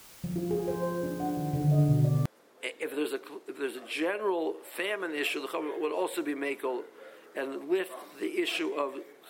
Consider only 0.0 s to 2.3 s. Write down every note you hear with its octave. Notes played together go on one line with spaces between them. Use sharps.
F3
F4
G#4
C5
D4
F#5
D#3
D3
D#5
B2
D5